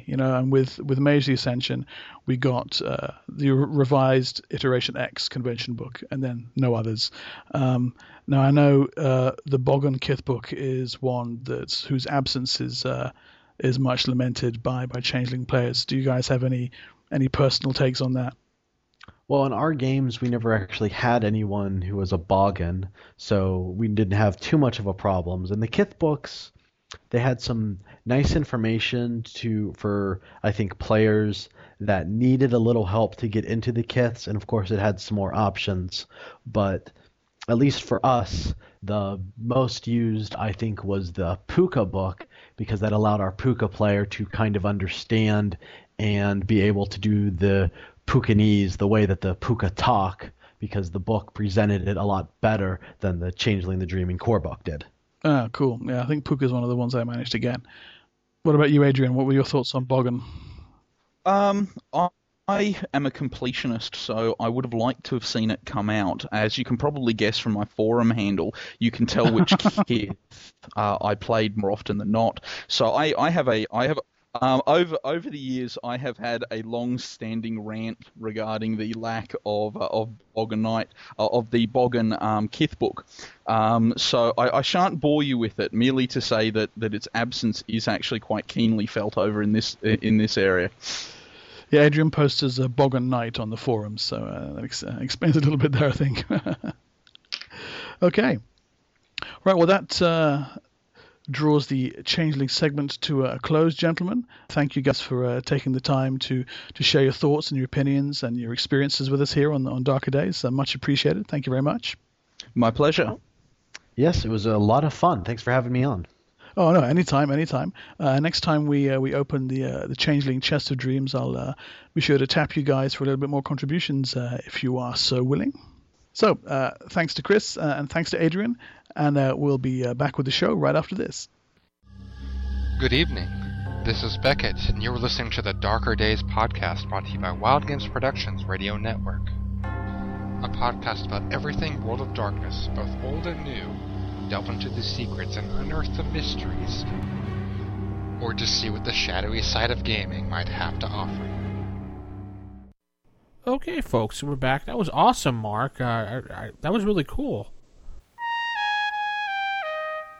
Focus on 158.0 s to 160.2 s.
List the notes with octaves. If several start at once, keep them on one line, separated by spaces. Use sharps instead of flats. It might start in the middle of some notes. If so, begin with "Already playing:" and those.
A#5
G#5
G#5
G5
D#5